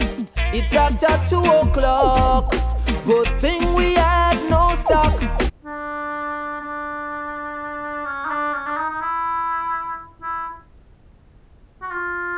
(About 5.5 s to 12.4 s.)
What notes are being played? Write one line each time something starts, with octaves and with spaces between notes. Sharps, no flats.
D4
D4
C#4
D#4
D4
C#4
D4
D#4
D#4
E4
E4
F#4
F4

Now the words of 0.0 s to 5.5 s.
It's after two o'clock. Good thing we had no stock.